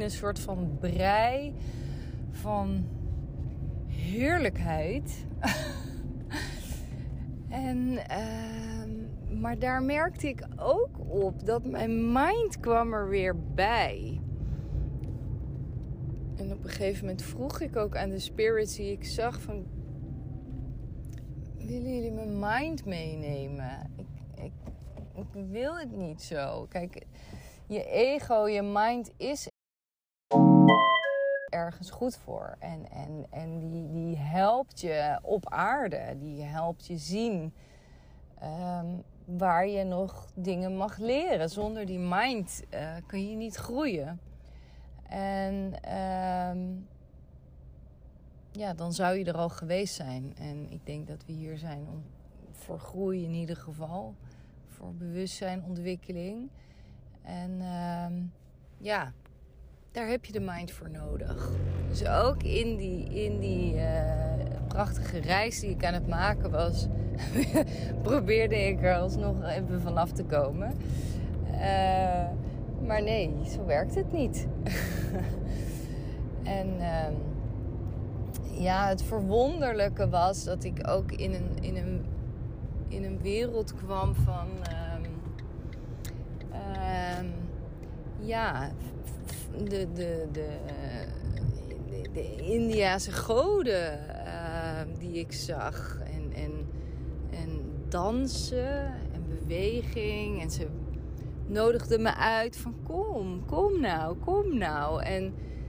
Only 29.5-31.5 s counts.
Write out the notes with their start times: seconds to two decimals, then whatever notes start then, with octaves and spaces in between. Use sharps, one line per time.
30.33 D3 F#3 A#3 C4 D#4
30.69 E5 C6
31.04 C#5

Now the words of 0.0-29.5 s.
Een soort van brei van heerlijkheid. en, uh, maar daar merkte ik ook op dat mijn mind kwam er weer bij. En op een gegeven moment vroeg ik ook aan de spirits die ik zag van... Willen jullie mijn mind meenemen? Ik, ik, ik wil het niet zo. Kijk, je ego, je mind is